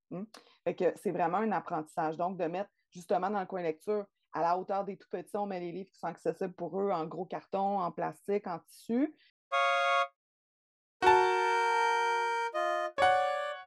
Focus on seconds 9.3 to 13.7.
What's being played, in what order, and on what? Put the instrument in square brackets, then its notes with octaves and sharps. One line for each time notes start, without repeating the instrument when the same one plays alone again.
[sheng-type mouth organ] C#5 F5 C#6 D#6
[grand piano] F#4 A5 [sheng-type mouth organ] A#4 G6
[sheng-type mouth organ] F4 D#5
[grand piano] C#5 F#5 [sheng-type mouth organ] D5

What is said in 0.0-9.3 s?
Hein? c'est vraiment un apprentissage. Donc, de mettre justement dans le coin lecture, à la hauteur des tout petits, on met les livres qui sont accessibles pour eux en gros carton, en plastique, en tissu.